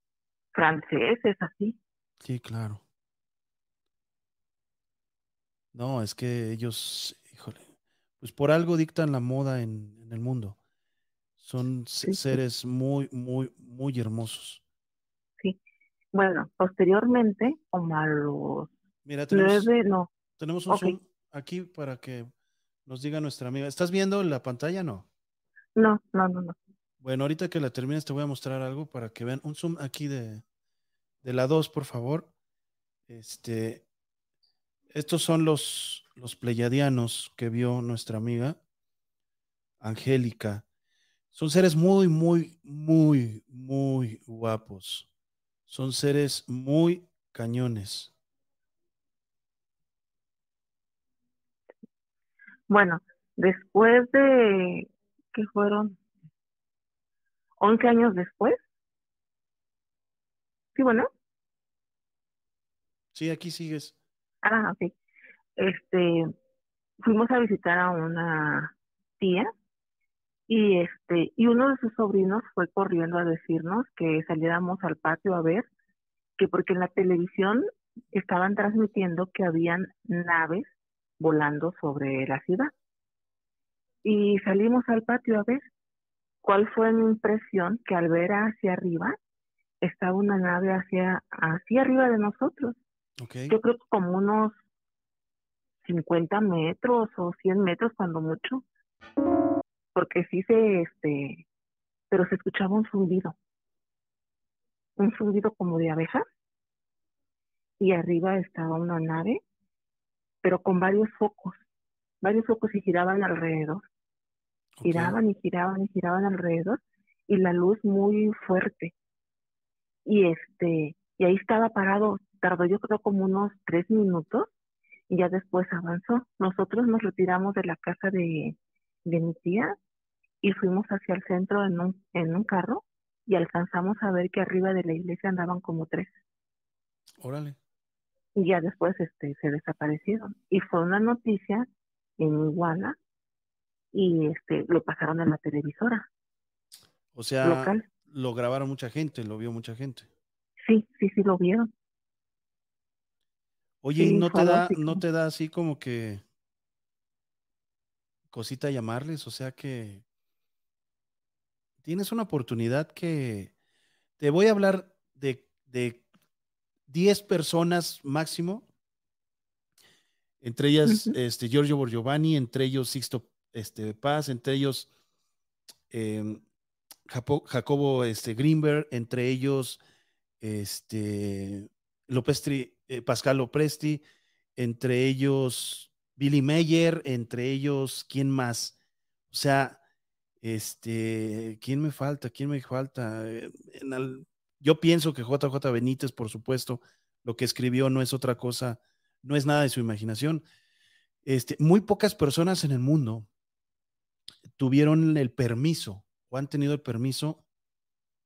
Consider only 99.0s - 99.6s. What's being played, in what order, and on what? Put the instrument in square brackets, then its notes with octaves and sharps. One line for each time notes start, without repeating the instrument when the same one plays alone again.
[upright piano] C#4 D#4
F4
D4 E4